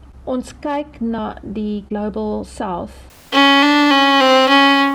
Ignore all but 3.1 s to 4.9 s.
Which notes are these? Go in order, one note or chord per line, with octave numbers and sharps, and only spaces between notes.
C#4
D4
C#4
C4
C#4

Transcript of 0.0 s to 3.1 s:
Ons kyk na die Global South